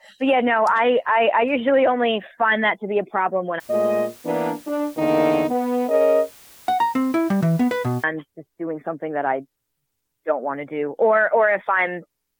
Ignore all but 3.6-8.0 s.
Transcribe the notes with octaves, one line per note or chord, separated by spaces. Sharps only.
A#2 G#3 A3 D#5
E3 A#3 B3 D4
D4
E2 D3 D#3 A#3 D#4
B3
C#4 G#4 A#4 D#5
F#5
A#5
C4
E4
G3
E3
B3
B4
B2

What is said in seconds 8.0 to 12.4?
I'm just doing something that I don't want to do or, or if I'm